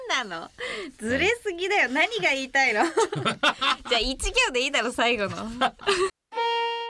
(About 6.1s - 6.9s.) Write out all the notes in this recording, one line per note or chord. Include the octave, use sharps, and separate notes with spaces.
A#4